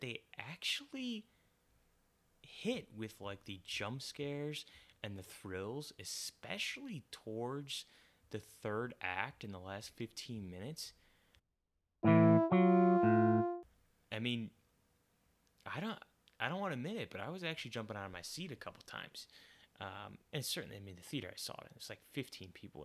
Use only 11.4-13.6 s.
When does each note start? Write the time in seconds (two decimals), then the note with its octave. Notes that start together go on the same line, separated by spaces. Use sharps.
12.04 A2 E3 E4
12.52 F#3 F4
13.03 A2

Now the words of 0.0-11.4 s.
they actually hit with like the jump scares and the thrills, especially towards the third act in the last 15 minutes.